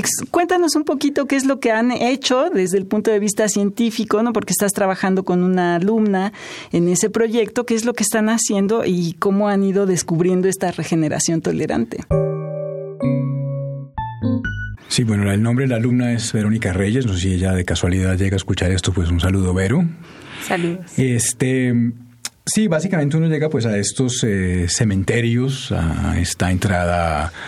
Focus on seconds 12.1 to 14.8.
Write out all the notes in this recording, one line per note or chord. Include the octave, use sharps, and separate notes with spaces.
D#3 G4 C#5 D5
C#3 B3 C#5
A#2 A5
G#2 A#3 C4
G#1 F#6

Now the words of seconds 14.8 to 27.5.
Sí, bueno, el nombre de la alumna es Verónica Reyes, no sé si ella de casualidad llega a escuchar esto, pues un saludo, Vero. Saludos. Este, Sí, básicamente uno llega pues a estos eh, cementerios, a esta entrada